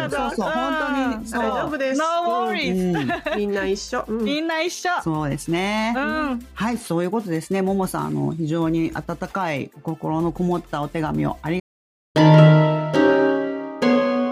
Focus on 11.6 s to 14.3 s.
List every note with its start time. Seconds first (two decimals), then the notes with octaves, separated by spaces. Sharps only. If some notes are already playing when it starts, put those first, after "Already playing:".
12.16 D#3 D5 A5 B5
12.34 A#4 E5
12.93 C#4 D#4 G4
13.82 B3 C#5 C6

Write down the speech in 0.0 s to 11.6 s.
大丈夫だぞそうそう、本当に。大丈夫です。No worries うんみんな一緒。うんみんな一緒。そうですね。うん。はい、そういうことですね。ももさん、あの、非常に温かい、心のこもったお手紙をあり